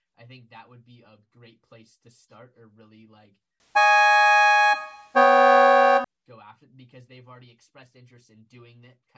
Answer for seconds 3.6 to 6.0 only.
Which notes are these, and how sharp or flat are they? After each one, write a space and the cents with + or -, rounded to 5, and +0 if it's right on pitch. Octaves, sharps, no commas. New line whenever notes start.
D#5 +0 G#5 +0 C#6 +0
B3 +15 C#5 -10 G5 +0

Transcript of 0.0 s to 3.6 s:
I think that would be a great place to start or really like